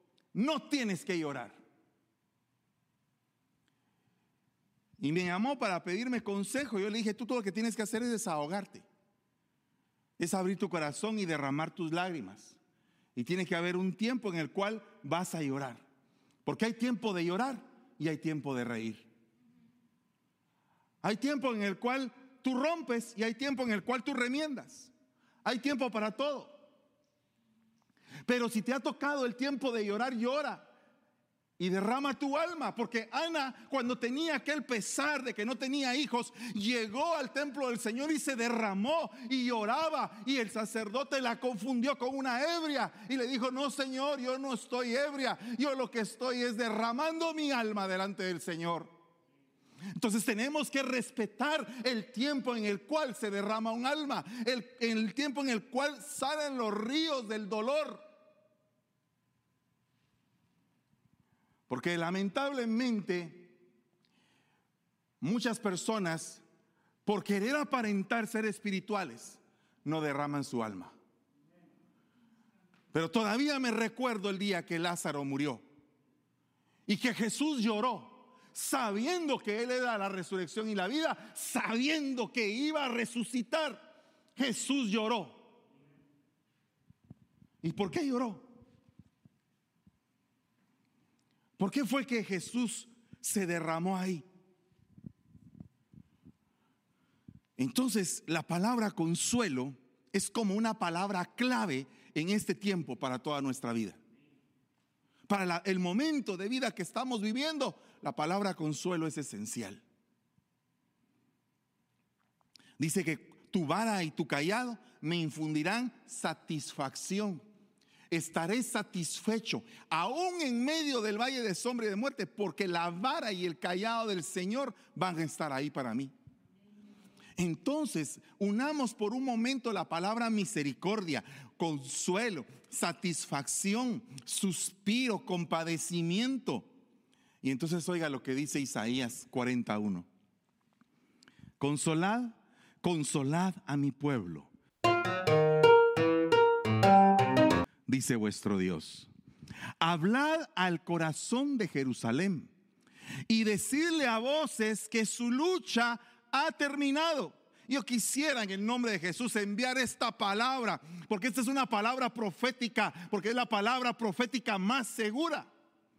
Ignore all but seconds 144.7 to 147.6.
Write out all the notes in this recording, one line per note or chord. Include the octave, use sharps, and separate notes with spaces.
F4
F#3
D#3
A#4
E3
A#4
A2
G3
C3
D#4
F2